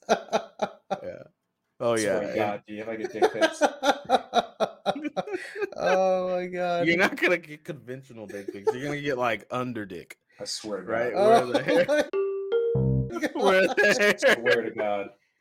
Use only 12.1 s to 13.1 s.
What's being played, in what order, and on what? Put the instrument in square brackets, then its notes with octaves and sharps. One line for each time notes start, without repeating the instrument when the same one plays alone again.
[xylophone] G4
A#4
[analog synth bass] C2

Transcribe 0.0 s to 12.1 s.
yeah. Oh Swear yeah. to God, do you have like a dick pics? oh my god. You're not gonna get conventional dick pics. You're gonna get like under dick, I swear to God. right? Oh Where the oh hair,